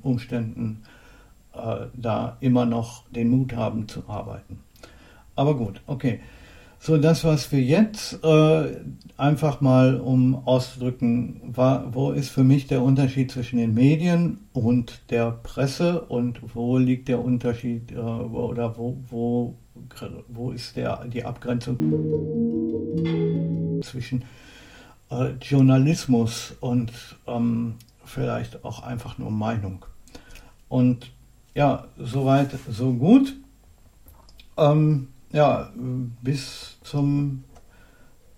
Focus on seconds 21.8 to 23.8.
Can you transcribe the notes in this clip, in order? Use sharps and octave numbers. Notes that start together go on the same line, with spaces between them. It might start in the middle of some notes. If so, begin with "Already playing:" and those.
Already playing: D#3 A#3
A#4
A#4
A#3
E4
A#4
E3
G#4
C#4
C#4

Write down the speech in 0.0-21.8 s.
Umständen äh, da immer noch den Mut haben zu arbeiten. Aber gut, okay. So, das was wir jetzt äh, einfach mal, um auszudrücken, war, wo ist für mich der Unterschied zwischen den Medien und der Presse und wo liegt der Unterschied äh, oder wo, wo, wo ist der, die Abgrenzung